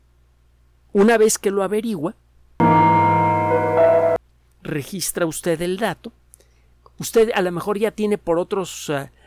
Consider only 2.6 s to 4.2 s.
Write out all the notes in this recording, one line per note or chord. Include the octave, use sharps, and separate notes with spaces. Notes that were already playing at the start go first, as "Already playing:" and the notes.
Already playing: G#2 E3 A#3
B4
E5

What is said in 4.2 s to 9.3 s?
registra usted el dato. Usted a lo mejor ya tiene por otros, uh,